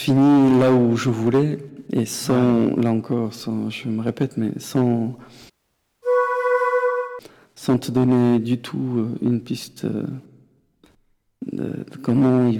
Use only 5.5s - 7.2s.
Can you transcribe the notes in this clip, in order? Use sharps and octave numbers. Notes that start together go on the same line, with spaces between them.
B4 C#6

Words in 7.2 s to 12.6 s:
sans te donner du tout euh, une piste euh, de, comment ils